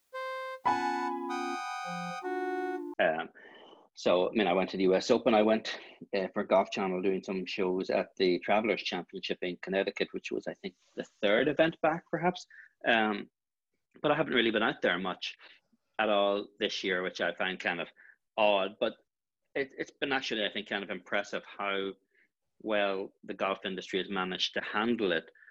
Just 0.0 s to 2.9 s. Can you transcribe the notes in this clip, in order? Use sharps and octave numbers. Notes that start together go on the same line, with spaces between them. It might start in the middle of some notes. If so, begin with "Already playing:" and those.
C5
B3 C#4 F4 F#5 G#5 A5 B5
F#5 G5 D#6
F3
D4 F4 F#4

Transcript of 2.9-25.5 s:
Um, so, I mean, I went to the US Open. I went uh, for Golf Channel doing some shows at the Travelers Championship in Connecticut, which was, I think, the third event back, perhaps. Um, but I haven't really been out there much at all this year, which I find kind of odd. But it, it's been actually, I think, kind of impressive how well the golf industry has managed to handle it